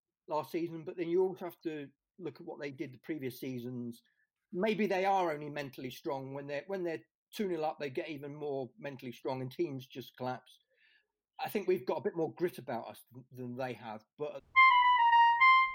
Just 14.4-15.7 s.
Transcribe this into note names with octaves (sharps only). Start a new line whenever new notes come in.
C6
B5
B5
A#5
A#5
C6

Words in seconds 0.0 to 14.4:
last season, but then you also have to look at what they did the previous seasons. Maybe they are only mentally strong when they're when they're two 0 up, they get even more mentally strong, and teams just collapse. I think we've got a bit more grit about us than they have, but at